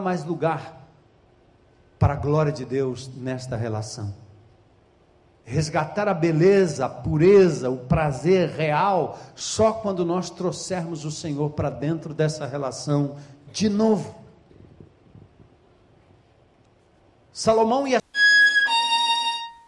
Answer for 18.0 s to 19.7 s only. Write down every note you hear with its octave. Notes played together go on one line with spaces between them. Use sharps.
G#6
A#5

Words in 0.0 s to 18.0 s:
mais lugar para a glória de Deus nesta relação? Resgatar a beleza, a pureza, o prazer real, só quando nós trouxermos o Senhor para dentro dessa relação de novo. Salomão e a